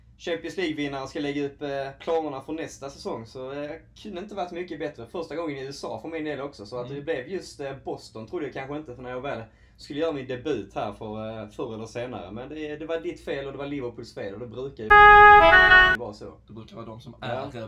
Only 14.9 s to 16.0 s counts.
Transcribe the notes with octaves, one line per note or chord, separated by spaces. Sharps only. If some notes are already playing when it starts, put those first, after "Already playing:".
Already playing: G#4
E4
F#4
F#4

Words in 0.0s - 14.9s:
Champions League-vinnare ska lägga upp eh, planerna för nästa säsong. Så det eh, kunde inte varit mycket bättre. Första gången i USA för min del också. Så att mm. det blev just eh, Boston trodde jag kanske inte för när jag väl skulle göra min debut här för, förr eller senare. Men det, det var ditt fel och det var Liverpools fel och det brukar ju